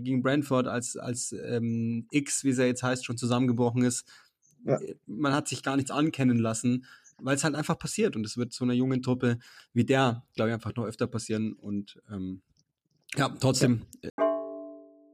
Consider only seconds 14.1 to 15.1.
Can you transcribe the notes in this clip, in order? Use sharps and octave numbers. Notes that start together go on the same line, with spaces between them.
D4 G4 A4 E5 C6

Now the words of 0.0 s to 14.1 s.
gegen Brentford, als, als ähm, X, wie es ja jetzt heißt, schon zusammengebrochen ist, ja. man hat sich gar nichts ankennen lassen. weil es halt einfach passiert und es wird so einer jungen Truppe wie der, glaube ich, einfach noch öfter passieren und ähm, ja, trotzdem, ja.